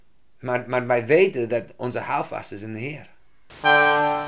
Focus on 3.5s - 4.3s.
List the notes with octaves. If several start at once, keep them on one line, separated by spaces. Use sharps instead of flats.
D3 G5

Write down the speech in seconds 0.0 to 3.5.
Maar, maar wij weten dat onze houvast is in de Heer.